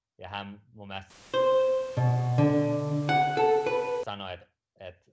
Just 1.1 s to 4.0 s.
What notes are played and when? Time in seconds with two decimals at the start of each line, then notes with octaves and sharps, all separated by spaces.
1.34 C5
1.97 B2
2.38 D3
3.09 F#5
3.37 A4
3.66 B4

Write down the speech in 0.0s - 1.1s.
ja hän mun mielestä